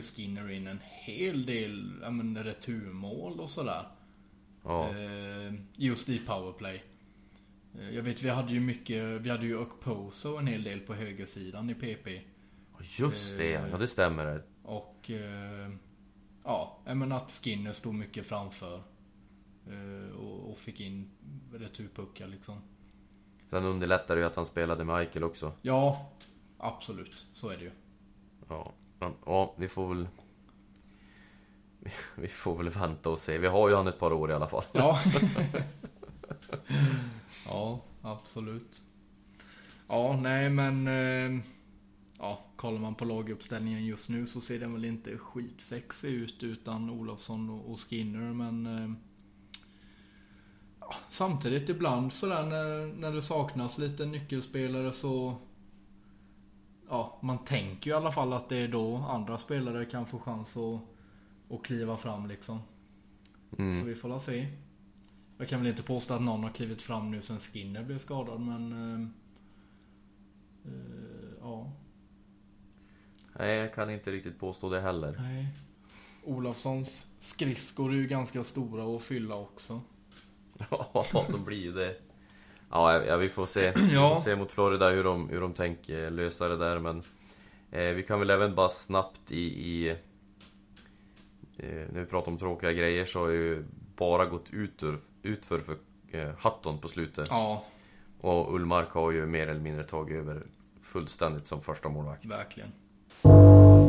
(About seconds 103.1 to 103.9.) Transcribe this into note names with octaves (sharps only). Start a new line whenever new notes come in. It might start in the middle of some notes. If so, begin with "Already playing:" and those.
G1